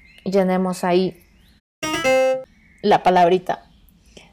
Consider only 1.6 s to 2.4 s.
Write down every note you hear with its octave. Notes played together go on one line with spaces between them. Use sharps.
D#4
E4
C4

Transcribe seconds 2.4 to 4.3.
la palabrita.